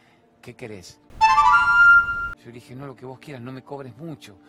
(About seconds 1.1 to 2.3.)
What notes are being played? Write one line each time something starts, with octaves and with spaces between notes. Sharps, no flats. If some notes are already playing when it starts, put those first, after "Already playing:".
A5
C6
D6
B5
F6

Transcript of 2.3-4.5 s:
Yo dije, no, lo que vos quieras, no me cobres mucho.